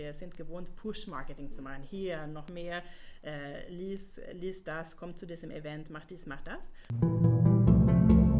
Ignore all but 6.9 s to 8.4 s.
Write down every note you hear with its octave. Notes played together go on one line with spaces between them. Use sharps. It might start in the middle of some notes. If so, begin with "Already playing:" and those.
Already playing: A#2
E3
A#2 E3
E3 G3
C2 F3 A3
F3 A3
C2 F3 A3